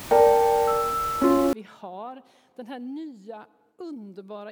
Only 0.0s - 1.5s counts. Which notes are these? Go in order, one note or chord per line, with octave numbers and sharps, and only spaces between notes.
A#4 D5 G5 A5
E6
C#4 F4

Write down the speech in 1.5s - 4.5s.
vi har, den här nya underbara